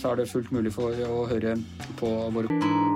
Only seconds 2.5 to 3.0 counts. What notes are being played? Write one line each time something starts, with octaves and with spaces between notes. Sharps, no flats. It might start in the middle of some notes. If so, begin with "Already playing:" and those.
Already playing: E3 D4
G#2 E4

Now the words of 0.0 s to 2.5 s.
så er det fullt mulig for å høre på våre